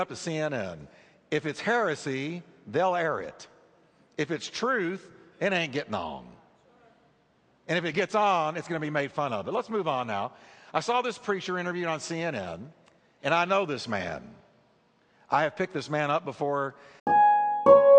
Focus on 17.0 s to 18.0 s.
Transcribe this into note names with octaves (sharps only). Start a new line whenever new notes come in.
G#5
C#5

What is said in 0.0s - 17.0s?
up to CNN. If it's heresy, they'll air it. If it's truth, it ain't getting on. And if it gets on, it's going to be made fun of. But let's move on now. I saw this preacher interviewed on CNN, and I know this man. I have picked this man up before